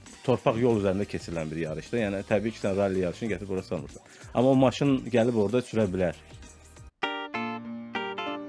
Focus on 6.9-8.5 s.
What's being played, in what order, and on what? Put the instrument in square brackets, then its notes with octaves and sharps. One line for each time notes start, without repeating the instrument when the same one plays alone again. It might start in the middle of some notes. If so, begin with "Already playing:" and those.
[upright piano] D4 [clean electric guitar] G4 A#4
[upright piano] A#2 [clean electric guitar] F4 A4
[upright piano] A#2
[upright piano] G3 [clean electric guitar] G4 A#4
[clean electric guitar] F4 A4
[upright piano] D4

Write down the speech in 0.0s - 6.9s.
torpaq yol üzərində keçirilən bir yarışdır. Yəni təbii ki, sən ralli yarışını gətirib ora salmırsan. Amma o maşın gəlib orada sürə bilər.